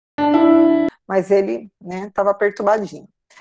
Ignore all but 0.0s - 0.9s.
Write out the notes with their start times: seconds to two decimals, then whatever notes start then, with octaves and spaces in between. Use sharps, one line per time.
0.18 D4
0.34 E4